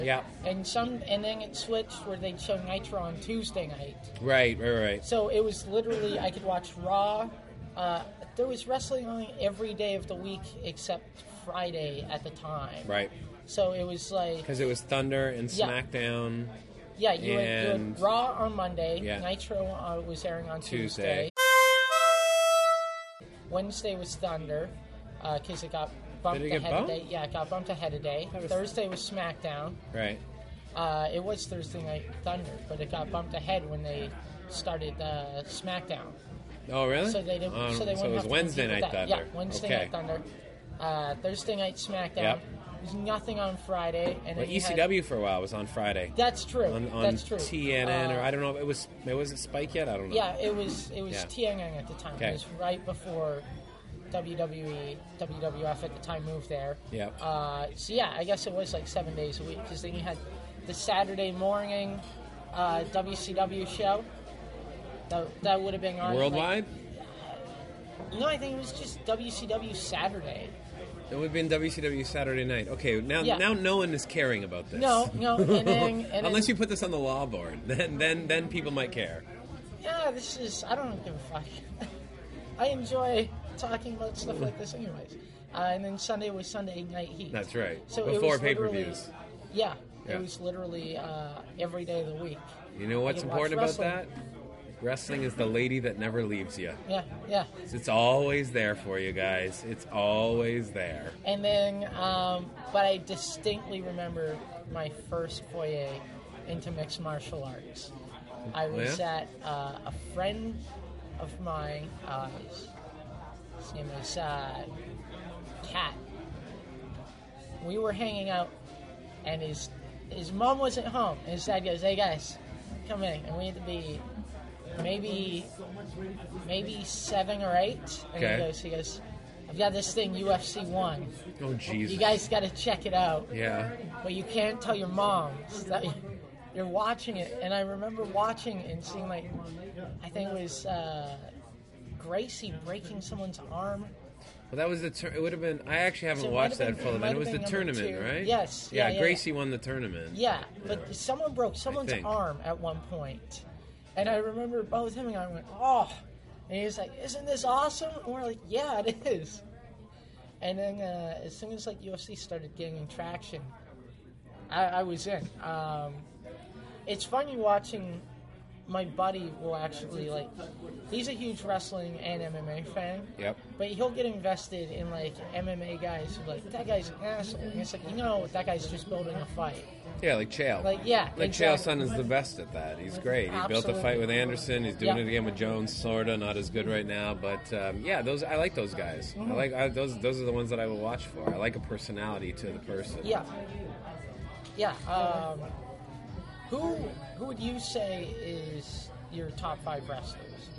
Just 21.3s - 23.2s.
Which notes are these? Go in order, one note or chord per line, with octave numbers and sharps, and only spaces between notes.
C5
E5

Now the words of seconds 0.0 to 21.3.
Yeah. And some, and then it switched where they'd show Nitro on Tuesday night. right, right, right. So it was literally I could watch Raw. Uh, there was wrestling on every day of the week except Friday at the time. Right, So it was like because it was Thunder and. SmackDown. yeah, you had, you and- had Raw on Monday. Yeah. Nitro uh, was airing on Tuesday.